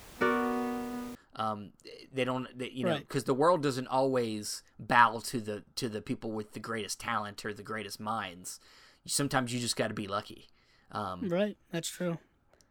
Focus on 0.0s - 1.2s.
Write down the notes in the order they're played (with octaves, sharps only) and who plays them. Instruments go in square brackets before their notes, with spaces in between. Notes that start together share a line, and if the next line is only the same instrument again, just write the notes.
[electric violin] B3 [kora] F#4 A#4 D5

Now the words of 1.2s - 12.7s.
Um, they don't, they, you know, because the world doesn't always bow to the to the people with the greatest talent or the greatest minds. Sometimes you just got to be lucky. Um, Right, that's true.